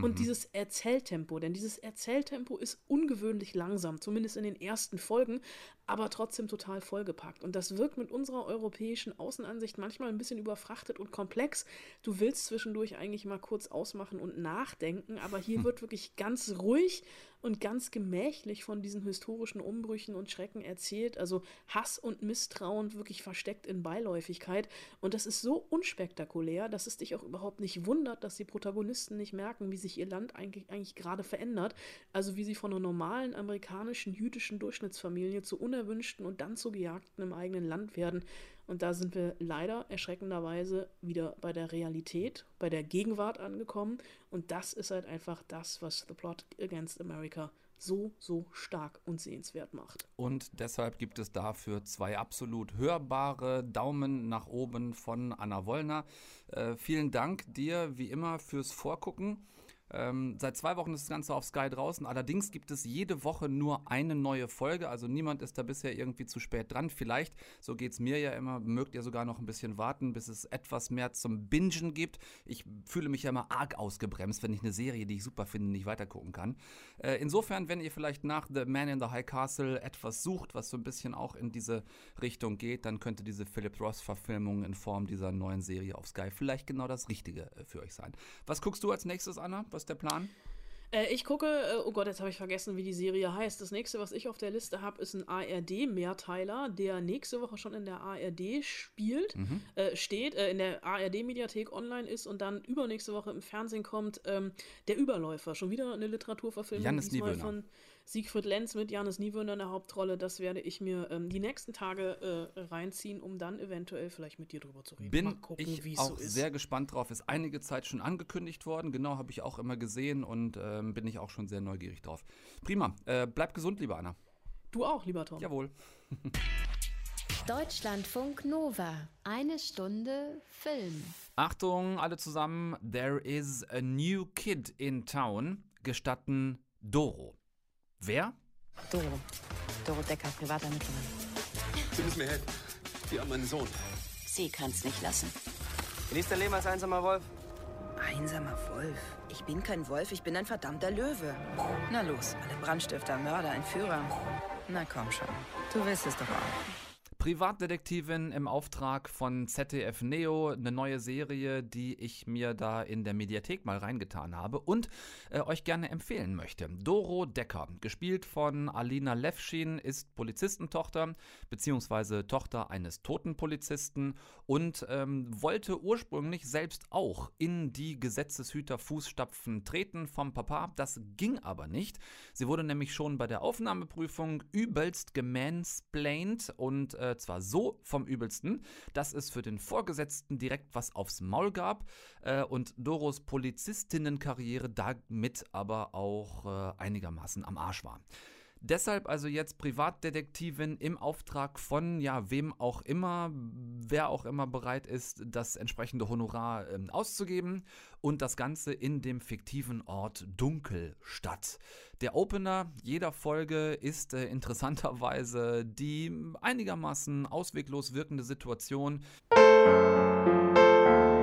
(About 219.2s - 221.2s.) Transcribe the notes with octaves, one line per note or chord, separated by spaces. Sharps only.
A#4
A3 A4 C5
F#2
F#2
F3
A3 A4 C5
D#2